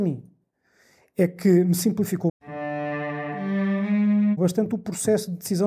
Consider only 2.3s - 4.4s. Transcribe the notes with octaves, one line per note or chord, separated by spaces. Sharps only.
D3
G3
G#3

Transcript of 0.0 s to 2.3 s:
mim. É que me simplificou